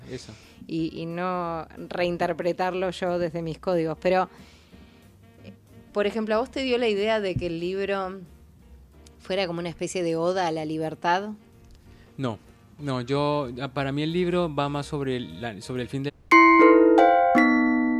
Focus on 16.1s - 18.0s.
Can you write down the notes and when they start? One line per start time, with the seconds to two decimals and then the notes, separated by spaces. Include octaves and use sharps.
16.31 E4 C6 C7 C#7
16.59 D#4 E4 A4 B4
16.98 C5 F5 G5
17.35 B3 D#4 B6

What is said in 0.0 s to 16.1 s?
eso. y, y no reinterpretarlo yo desde mis códigos. Pero, eh, por ejemplo, ¿a vos te dio la idea de que el libro fuera como una especie de oda a la libertad? No, no, yo, para mí el libro va más sobre el, la- sobre el fin de